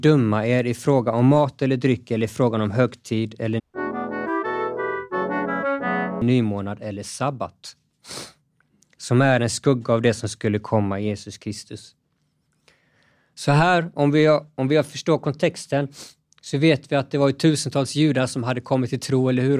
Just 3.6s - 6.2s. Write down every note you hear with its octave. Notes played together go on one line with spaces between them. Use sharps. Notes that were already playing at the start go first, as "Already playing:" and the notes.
E2 B2 A3 D4 F#4
B3 D4
D4 F#4
E4 G4
E2 B2 A3 F#4 A4
G4 B4
E2 C#3 F#3 A3 F#4 A4
D4 F#4
C#4 E4
C#4
E2 C#3 F#3 A3 B3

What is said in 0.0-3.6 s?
döma er i fråga om mat eller dryck eller i fråga om högtid eller